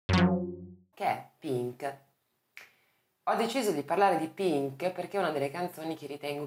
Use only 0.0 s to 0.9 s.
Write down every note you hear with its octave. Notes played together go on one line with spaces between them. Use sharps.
F#2 F3 F#3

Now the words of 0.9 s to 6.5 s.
che è Pink. Ho deciso di parlare di Pink perché è una delle canzoni che ritengo